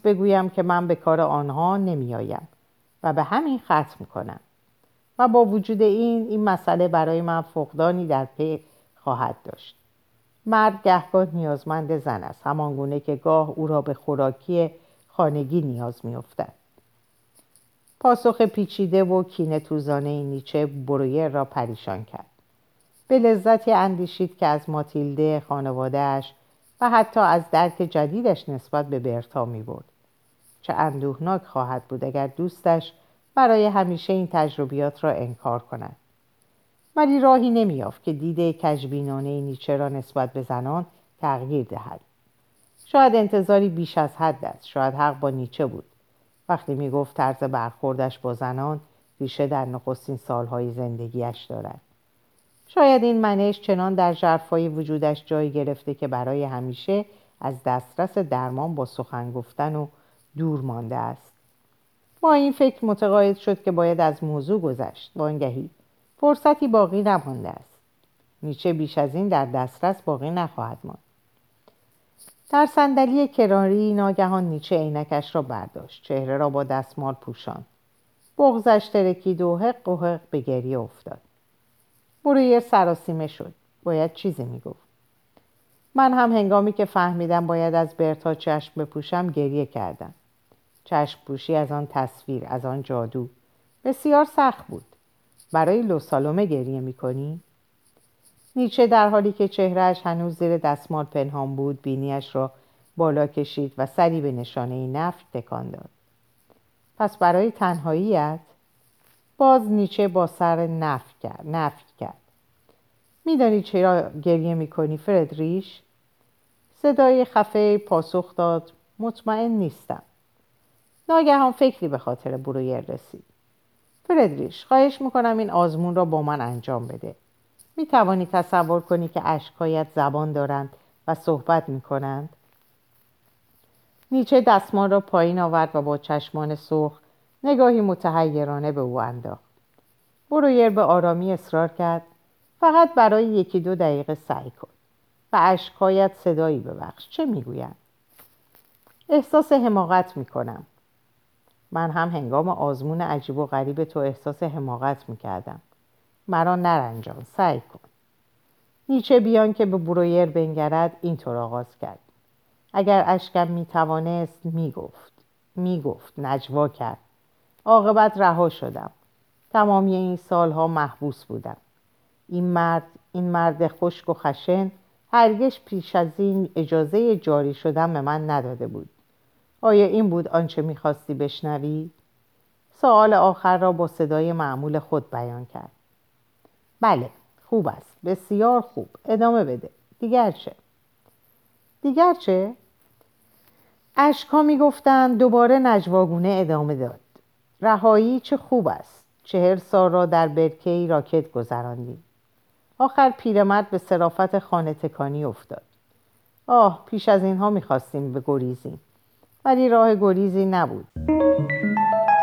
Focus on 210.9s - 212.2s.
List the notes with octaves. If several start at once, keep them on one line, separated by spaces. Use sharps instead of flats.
D#2
D#4
C#5
D3
B6
G#3
A5
E5
G#5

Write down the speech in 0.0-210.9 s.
بگویم که من به کار آنها نمیآیم. و به همین ختم می‌کنم. و با وجود این این مسئله برای من فقدانی در پی خواهد داشت. مرد گهگاه نیازمند زن است همان گونه که گاه او را به خوراکی خانگی نیاز میافتد. پاسخ پیچیده و کینه توزانه نیچه برویر را پریشان کرد. به لذتی اندیشید که از ماتیلده خانوادهش و حتی از درک جدیدش نسبت به برتا می برد. چه اندوهناک خواهد بود اگر دوستش برای همیشه این تجربیات را انکار کند. ولی راهی نمیافت که دید کجبینانه نیچه را نسبت به زنان تغییر دهد. شاید انتظاری بیش از حد است. شاید حق با نیچه بود. وقتی می گفت طرز برخوردش با زنان ریشه در نخستین سالهای زندگیش دارد. شاید این منش چنان در جرفای وجودش جای گرفته که برای همیشه از دسترس درمان با سخن گفتن و دور مانده است. با این فکر متقاعد شد که باید از موضوع گذشت. وانگهی فرصتی باقی نمانده است. نیچه بیش از این در دسترس باقی نخواهد ماند. در صندلی کراری ناگهان نیچه عینکش را برداشت. چهره را با دستمال پوشان بغزش ترکید و حق و حق به گریه افتاد. برویر سراسیمه شد. باید چیزی می‌گفت. من هم هنگامی که فهمیدم باید از برتا چشم بپوشم گریه کردم. چشم پوشی از آن تصویر از آن جادو. بسیار سخت بود. برای لوسالومه گریه می‌کنی؟ نیچه در حالی که چهرهش هنوز زیر دستمال پنهان بود بینیش را بالا کشید و سری به نشانه نفت تکان داد. پس برای تنهاییت باز نیچه با سر نفی کرد نفی کرد. میدانی چرا گریه می‌کنی فردریش؟ صدای خفه پاسخ داد مطمئن نیستم. ناگهان فکری به خاطر برویر رسید. فردریش خواهش می‌کنم این آزمون را با من انجام بده. می توانی تصور کنی که اشکایت زبان دارند و صحبت می کنند؟ نیچه دستمان را پایین آورد و با چشمان سرخ نگاهی متحیرانه به او انداخت. برویر به آرامی اصرار کرد. فقط برای یکی دو دقیقه سعی کن و اشکایت صدایی ببخش. چه می‌گویند؟ احساس حماقت می‌کنم. من هم هنگام آزمون عجیب و غریب تو احساس حماقت می‌کردم. مرا نرنجان سعی کن. نیچه بیان که به برویر بنگرد اینطور آغاز کرد. اگر اشکم می‌توانست می‌گفت. می‌گفت نجوا کرد. عاقبت رها شدم. تمامی این سالها محبوس بودم. این مرد این مرد خشک و خشن هرگز پیش از این اجازه جاری شدن به من نداده بود. آیا این بود آنچه می‌خواستی بشنوی؟ سوال آخر را با صدای معمول خود بیان کرد. بله خوب است. بسیار خوب. ادامه بده. دیگر چه؟ دیگر چه؟ اشکا می‌گفتند دوباره نجواگونه ادامه داد. رهایی چه خوب است. چهر سال را در برکه راکت گذراندیم آخر پیرمرد به صرافت خانه تکانی افتاد. آه پیش از اینها می‌خواستیم به گریزیم ولی راه گریزی نبود